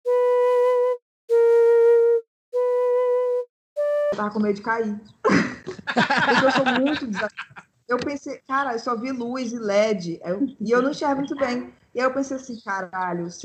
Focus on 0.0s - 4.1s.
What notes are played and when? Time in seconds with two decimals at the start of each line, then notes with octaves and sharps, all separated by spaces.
0.05 B4
1.29 A#4
2.53 B4
3.77 D5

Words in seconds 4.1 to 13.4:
eu tava com medo de cair. porque eu sou muito desafiada. Eu pensei, cara, eu só vi luz e LED, eu- e eu não enxergo muito bem. E aí eu pensei assim, caralho, se